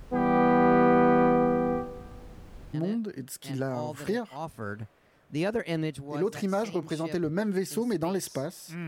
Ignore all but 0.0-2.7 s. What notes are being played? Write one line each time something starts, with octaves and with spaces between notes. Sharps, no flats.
E3 G3 B3 G4